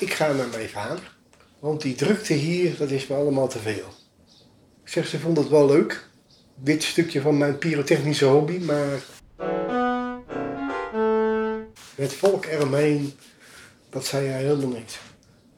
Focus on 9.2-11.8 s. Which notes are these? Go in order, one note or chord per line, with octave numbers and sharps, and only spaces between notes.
D3 E3 F#3
B3
G2 B2 D3 D#3 A#3 C#4
C#4 F4
D4 F4 G4 G#4 A#4 B4
A3